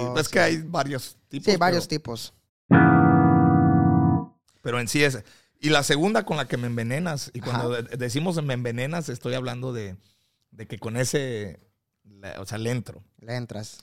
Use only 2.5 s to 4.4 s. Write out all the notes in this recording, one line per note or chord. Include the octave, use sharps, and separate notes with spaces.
F2 G#2 C#3 E3 A#3 B3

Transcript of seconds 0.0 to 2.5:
Es que hay varios tipos. Sí, varios tipos.